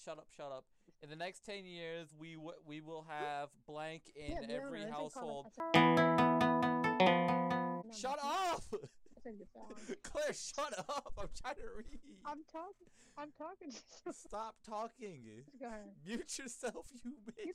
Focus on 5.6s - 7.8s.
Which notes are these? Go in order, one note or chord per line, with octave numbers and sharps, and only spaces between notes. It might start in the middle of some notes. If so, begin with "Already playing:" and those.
Already playing: E4
E3 B3
E4
B3
B3
B3
A4
F#3
F3 B3
B3
B3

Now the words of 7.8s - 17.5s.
Shut up, That's a good song. Claire! Shut up! I'm trying to read. I'm talking. I'm talking. Stop talking. Go ahead. Mute yourself, you You're midget.